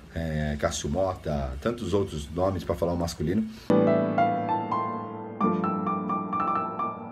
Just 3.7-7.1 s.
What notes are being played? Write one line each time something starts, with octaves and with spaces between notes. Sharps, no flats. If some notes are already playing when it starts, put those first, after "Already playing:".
Already playing: A2 E3 G3 B3 D4 D5
E5
F5
A5
C6
G2 F3 A3 D6
E6
D6
D6
D6
E6
D6
E6
D6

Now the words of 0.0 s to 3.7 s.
é, Cássio Mota, tantos outros nomes para falar o masculino.